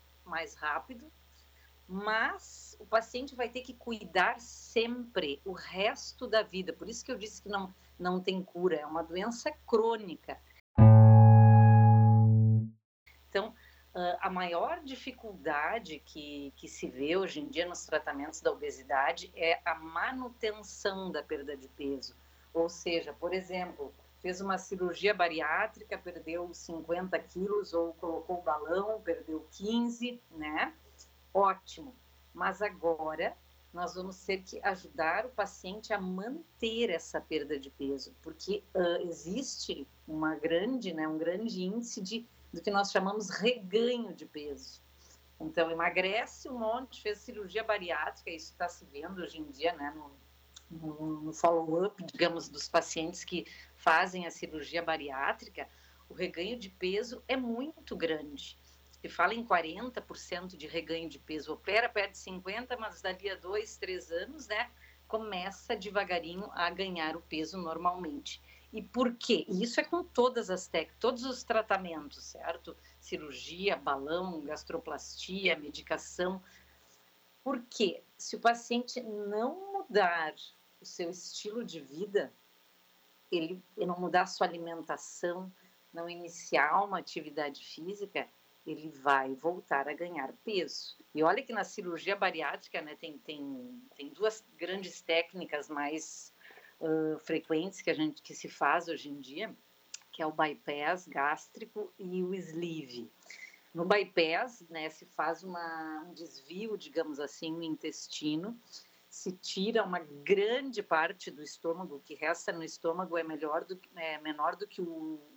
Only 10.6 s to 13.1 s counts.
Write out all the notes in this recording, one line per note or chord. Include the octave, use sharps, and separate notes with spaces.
A2 G#5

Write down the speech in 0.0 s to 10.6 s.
mais rápido mas o paciente vai ter que cuidar sempre o resto da vida. Por isso que eu disse que não, não tem cura, é uma doença crônica.